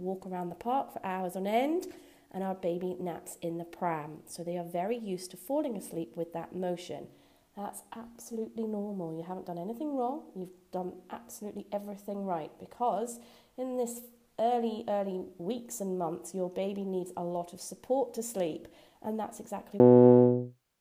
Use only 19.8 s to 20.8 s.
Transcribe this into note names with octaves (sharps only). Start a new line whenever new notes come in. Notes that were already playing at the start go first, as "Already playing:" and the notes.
Already playing: B2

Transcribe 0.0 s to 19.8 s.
walk around the park for hours on end, and our baby naps in the pram. So they are very used to falling asleep with that motion. That's absolutely normal. You haven't done anything wrong. You've done absolutely everything right because in this early, early weeks and months, your baby needs a lot of support to sleep, and that's exactly